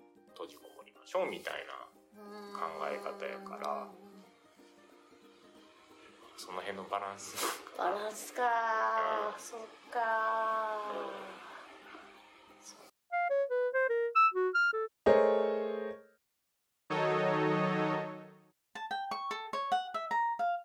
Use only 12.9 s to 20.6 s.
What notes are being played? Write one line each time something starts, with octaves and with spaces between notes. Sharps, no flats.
F5
C#5
B4
C5
A#4
E6
F#4
F6
A4
A3 G#4 A#4 C5 C#5 D#5
D#3 F#3 D#4 A4 C#5 D#5
A5
G5
C#6
A4
C#5
F#5
E5
A#5
F5